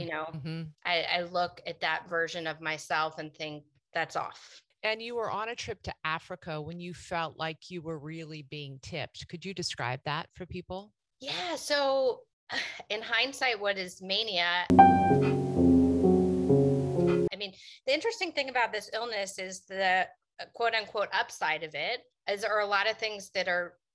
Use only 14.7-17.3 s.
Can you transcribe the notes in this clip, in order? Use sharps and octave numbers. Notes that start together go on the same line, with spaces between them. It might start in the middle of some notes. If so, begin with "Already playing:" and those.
Already playing: G#1 F#2
G5
C#3
F2
F#3
C#3
F3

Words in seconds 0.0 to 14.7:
You know, mm-hmm. I, I look at that version of myself and think that's off. And you were on a trip to Africa when you felt like you were really being tipped. Could you describe that for people? Yeah. So, in hindsight, what is mania?